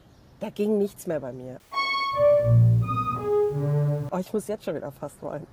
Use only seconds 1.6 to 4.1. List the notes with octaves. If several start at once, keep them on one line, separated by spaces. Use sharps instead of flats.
C#6
D5
A#1
D#6
G#4
D3